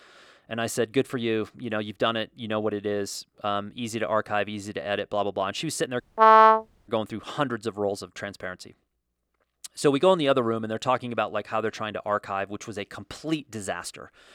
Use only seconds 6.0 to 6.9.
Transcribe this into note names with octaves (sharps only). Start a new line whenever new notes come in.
A3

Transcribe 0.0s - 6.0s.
And I said, "Good for you. You know, you've done it. You know what it is. Um, easy to archive, easy to edit, blah blah blah." And she was sitting there